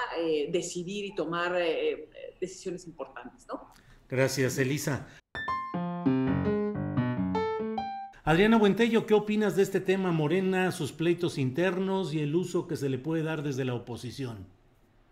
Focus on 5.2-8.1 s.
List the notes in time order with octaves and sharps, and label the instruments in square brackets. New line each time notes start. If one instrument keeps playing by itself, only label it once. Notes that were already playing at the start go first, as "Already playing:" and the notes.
[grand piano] A6
C6
F3
C3
F#1
G#3
G1
B2
F#2
A4
A3
G5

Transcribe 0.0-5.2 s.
eh, decidir y tomar decisiones importantes, ¿no? Gracias, Elisa.